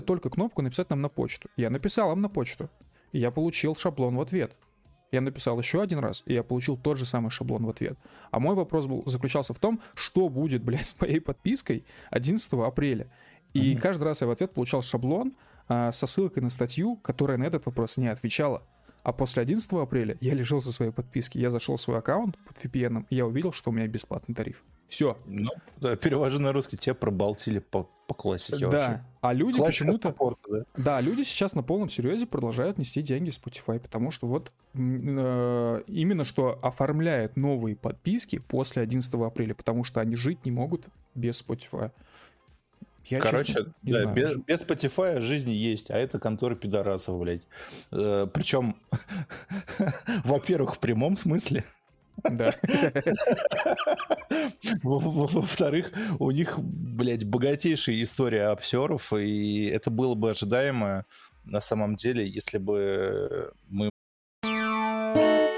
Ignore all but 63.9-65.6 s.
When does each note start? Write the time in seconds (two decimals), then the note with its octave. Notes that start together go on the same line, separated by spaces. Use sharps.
64.43 A3 D6
65.15 D#4 F#4 A4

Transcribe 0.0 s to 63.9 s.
только кнопку написать нам на почту. Я написал им на почту. И я получил шаблон в ответ. Я написал еще один раз, и я получил тот же самый шаблон в ответ. А мой вопрос был, заключался в том, что будет, блядь, с моей подпиской 11 апреля. И mm-hmm. каждый раз я в ответ получал шаблон а, со ссылкой на статью, которая на этот вопрос не отвечала. А после 11 апреля я лишился своей подписки. Я зашел в свой аккаунт под VPN, и я увидел, что у меня бесплатный тариф. Все. Ну, да, перевожу на русский, тебя пробалтили по, по классике Да, вообще. а люди почему-то... Да? да, люди сейчас на полном серьезе продолжают нести деньги в Spotify, потому что вот э, именно что оформляет новые подписки после 11 апреля, потому что они жить не могут без Spotify. Я, Короче, честно, да, знаю. Без, без Spotify жизни есть, а это конторы пидорасов, блядь. Э, причем, во-первых, в прямом смысле. Да. Во-вторых, у них, блядь, богатейшая история обсеров, и это было бы ожидаемо на самом деле, если бы мы